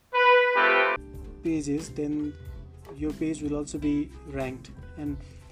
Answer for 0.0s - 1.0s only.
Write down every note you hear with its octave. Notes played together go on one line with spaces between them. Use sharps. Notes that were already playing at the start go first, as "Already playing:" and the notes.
B4
A3 C4 F4 G4 B4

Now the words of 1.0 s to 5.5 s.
pages then your page will also be ranked. And